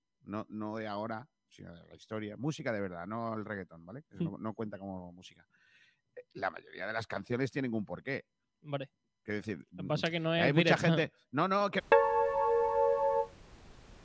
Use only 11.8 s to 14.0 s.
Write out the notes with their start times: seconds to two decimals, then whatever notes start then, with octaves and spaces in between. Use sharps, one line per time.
11.92 A#4 C#5 A5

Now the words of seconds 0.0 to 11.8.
no, no de ahora, sino de la historia, música de verdad, no el reggaetón, ¿vale? Eso no, no cuenta como música. La mayoría de las canciones tienen un porqué. Quiero decir, lo que pasa es que no es hay mucha gente, no, no, que